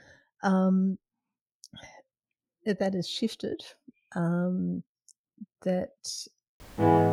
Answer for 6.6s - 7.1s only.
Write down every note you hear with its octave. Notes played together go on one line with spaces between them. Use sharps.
G#2 E3 G#3 B3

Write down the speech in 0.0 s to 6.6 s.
Um, that has shifted. Um, that